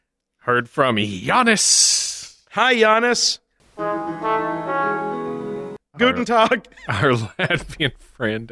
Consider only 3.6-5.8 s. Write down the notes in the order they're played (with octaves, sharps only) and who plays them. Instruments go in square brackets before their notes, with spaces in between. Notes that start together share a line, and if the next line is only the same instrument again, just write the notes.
[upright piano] E3 [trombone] G#3
[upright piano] E3
E3
[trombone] A3 [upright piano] D#4
[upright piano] D#4
E3
[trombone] C#4 [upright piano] F#4
[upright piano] G#3
G#3
B3
C#3
G#3
F#3